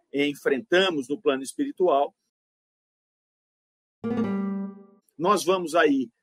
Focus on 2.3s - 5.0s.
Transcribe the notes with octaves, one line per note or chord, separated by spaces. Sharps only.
A#3
B3
A#3
G3